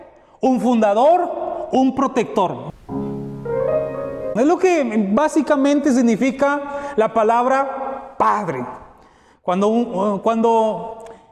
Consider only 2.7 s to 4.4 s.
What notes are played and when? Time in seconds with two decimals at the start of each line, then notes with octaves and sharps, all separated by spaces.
2.89 C#2 C#3 F3
3.45 A#4
3.52 C5
3.60 C#5
3.68 D#5
3.94 C#5
4.20 C5